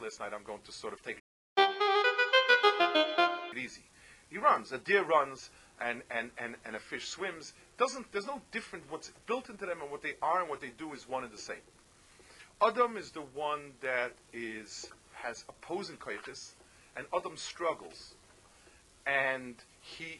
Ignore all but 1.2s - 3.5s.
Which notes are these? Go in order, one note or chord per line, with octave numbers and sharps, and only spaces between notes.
G4
G#4
G4
G#4
B4
B4
C5
B4
G#4
F4
D#4
F4